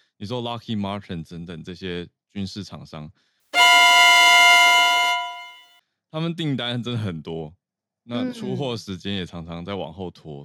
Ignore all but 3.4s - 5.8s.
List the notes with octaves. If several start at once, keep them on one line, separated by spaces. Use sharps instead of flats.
F5 B5